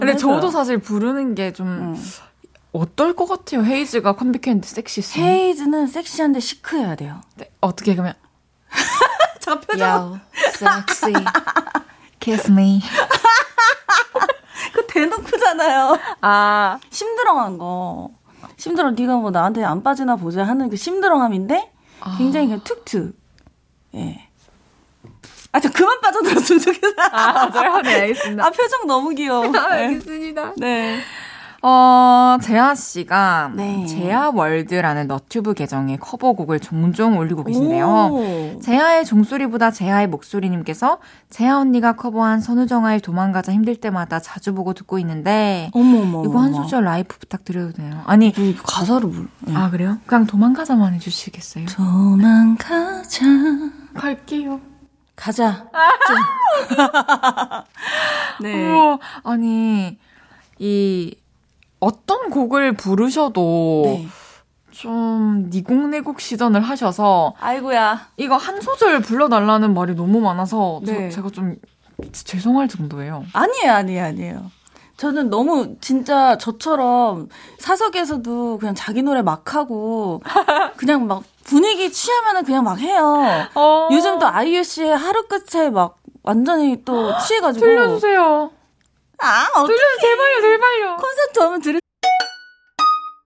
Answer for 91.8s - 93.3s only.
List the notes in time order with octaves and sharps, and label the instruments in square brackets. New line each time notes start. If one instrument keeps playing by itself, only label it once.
[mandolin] F#5
F#6
D#6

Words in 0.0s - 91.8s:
근데 해줘요. 저도 사실 부르는 게좀 음. 어떨 것 같아요. 헤이즈가 컴백했는데 섹시했어요. 헤이즈는 섹시한데 시크해야 돼요. 네, 어떻게 그러면 저 표정 sexy, kiss me. 그 대놓고잖아요. 아, 심드렁한 거. 심드렁 네가 뭐 나한테 안 빠지나 보자 하는 그 심드렁함인데 굉장히 그냥 툭툭. 예. 아, 저 그만 빠져들었으면 좋겠어요. 아 맞아요. 네, 알겠습니다. 아, 표정 너무 귀여워. 네. 알겠습니다. 네. 어, 재하 씨가 네. 재하 월드라는 너튜브 계정에 커버곡을 종종 올리고 계신데요. 오. 재하의 종소리보다 재하의 목소리님께서 재하 언니가 커버한 선우정아의 도망가자 힘들 때마다 자주 보고 듣고 있는데 어머, 어머. 이거 한. 소절 라이브 부탁드려도 돼요? 아니, 가사를 몰. 네. 아 그래요? 그냥 도망가자만 해주시겠어요? 도망가자. 갈게요. 가자. 좀. 네. 우와, 아니 이 어떤 곡을 부르셔도 네. 좀 니곡내곡 시전을 하셔서 아이고야. 이거 한 소절 불러달라는 말이 너무 많아서 저- 네. 제가 좀 죄송할 정도예요. 아니에요, 아니에요, 아니에요. 저는 너무 진짜 저처럼 사석에서도 그냥 자기 노래 막 하고 그냥 막 분위기 취하면은 그냥 막 해요. 어. 요즘 또 아이유 씨의 하루 끝에 막 완전히 또 취해가지고 들려주세요. 아 어떻게 들려 제발요 제발요. 콘서트 오면 들을